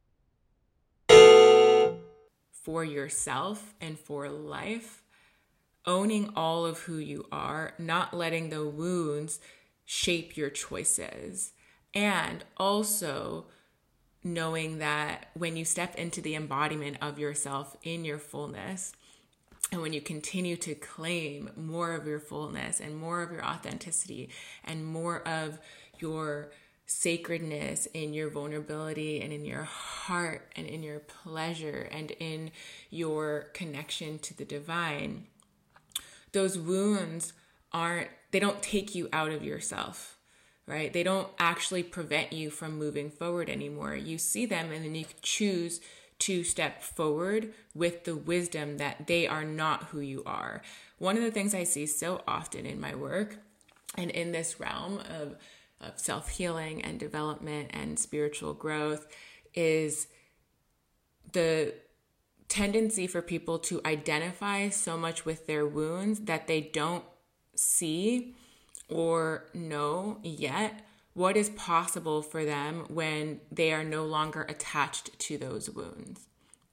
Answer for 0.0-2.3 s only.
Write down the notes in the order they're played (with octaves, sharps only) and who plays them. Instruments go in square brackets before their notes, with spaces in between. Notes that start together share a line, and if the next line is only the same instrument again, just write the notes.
[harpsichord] B2 A3 B3 F4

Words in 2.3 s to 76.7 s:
for yourself and for life, owning all of who you are, not letting the wounds shape your choices. And also knowing that when you step into the embodiment of yourself in your fullness, and when you continue to claim more of your fullness and more of your authenticity and more of your sacredness in your vulnerability and in your heart and in your pleasure and in your connection to the divine, those wounds aren't, they don't take you out of yourself, right? They don't actually prevent you from moving forward anymore. You see them and then you choose to step forward with the wisdom that they are not who you are. One of the things I see so often in my work and in this realm of, of self healing and development and spiritual growth is the tendency for people to identify so much with their wounds that they don't see or know yet what is possible for them when they are no longer attached to those wounds.